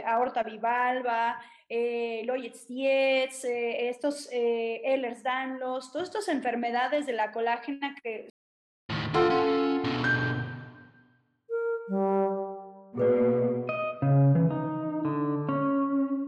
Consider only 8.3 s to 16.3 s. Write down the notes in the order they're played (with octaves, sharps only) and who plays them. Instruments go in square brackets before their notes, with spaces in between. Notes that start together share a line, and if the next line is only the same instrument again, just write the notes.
[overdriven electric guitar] A2 D#3
[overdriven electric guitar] D4 C6 [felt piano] F4 A4 F#5
[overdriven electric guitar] C#4
B2 D3
[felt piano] G6
[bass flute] A#4
G3
[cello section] B2 A#3 [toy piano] G#4 B4 D5
[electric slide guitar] D#5
C#3
E3
D#4
D3
C#4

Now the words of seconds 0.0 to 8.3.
aorta bivalva, eh, Loyetz-Dietz, eh, estos eh, Ehlers-Danlos, todas estas enfermedades de la colágena que